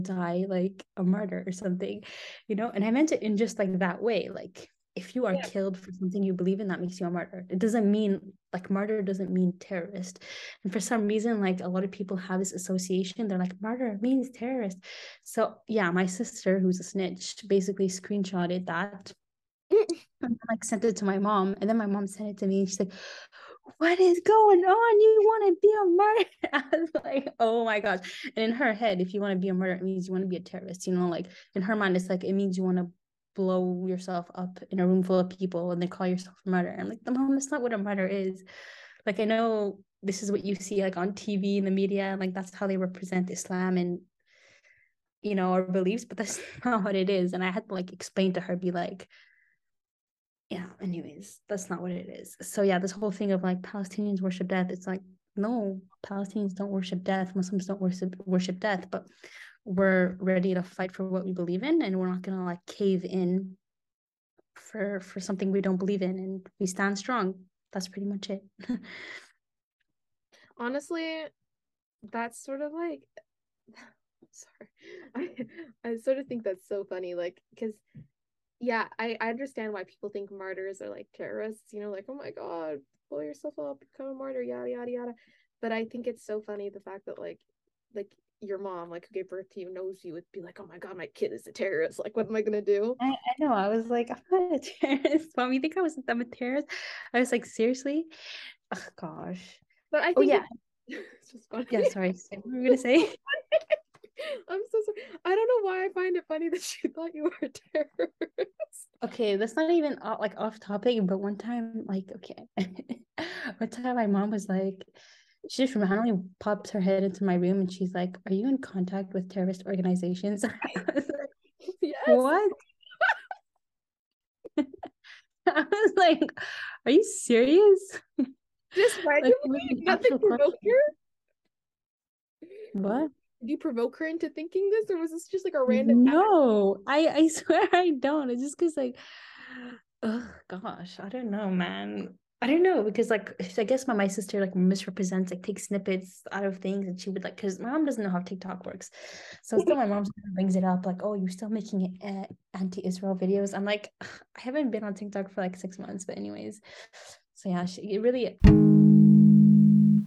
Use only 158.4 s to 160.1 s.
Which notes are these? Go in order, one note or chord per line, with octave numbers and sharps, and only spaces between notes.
D#3 G#3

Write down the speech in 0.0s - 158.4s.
die like a murder or something you know? And i meant it in just like that way like if you are yeah. killed for something you believe in that makes you a martyr. It doesn't mean like martyr doesn't mean terrorist. And for some reason like a lot of people have this association. They're like martyr means terrorist. So yeah my sister who's a snitch basically screenshotted that. And like sent it to my mom. And then my mom sent it to me and she's like what is going on? You want to be a martyr? I was like oh my gosh. And in her head if you want to be a martyr it means you want to be a terrorist you know? Like in her mind it's like it means you want to blow yourself up in a room full of people and they call yourself a martyr. I'm like, mom, that's not what a martyr is. Like I know this is what you see like on TV in the media, and like that's how they represent Islam and you know our beliefs, but that's not what it is. And I had to like explain to her, be like, yeah, anyways, that's not what it is. So yeah, this whole thing of like Palestinians worship death, it's like no, Palestinians don't worship death, Muslims don't worship worship death, but we're ready to fight for what we believe in and we're not gonna like cave in for for something we don't believe in and we stand strong. That's pretty much it. Honestly, that's sort of like sorry. I I sort of think that's so funny, like because yeah, I, I understand why people think martyrs are like terrorists, you know, like, oh my God, blow yourself up, become a martyr, yada yada yada. But I think it's so funny the fact that like like your mom, like who gave birth to you, knows you would be like, oh my god, my kid is a terrorist. Like, what am I gonna do? I, I know. I was like, I'm not a terrorist. Mom, you think I was I'm a terrorist? I was like, seriously? Oh gosh. But I think oh, think yeah. it's just funny. Yeah, sorry. What were you gonna say? I'm so sorry. I don't know why I find it funny that she thought you were a terrorist. Okay, that's not even like off topic, but one time, like, okay, one time my mom was like, she just randomly pops her head into my room and she's like, Are you in contact with terrorist organizations? Like, yes. What? I was like, Are you serious? Just randomly, Like, nothing her. What? Did you provoke her into thinking this, or was this just like a random? No, I I swear I don't. It's just because like, oh gosh, I don't know, man. I don't know because like I guess my my sister like misrepresents like takes snippets out of things and she would like because my mom doesn't know how TikTok works, so still my mom brings it up like oh you're still making uh, anti-Israel videos. I'm like I haven't been on TikTok for like six months, but anyways, so yeah, she, it really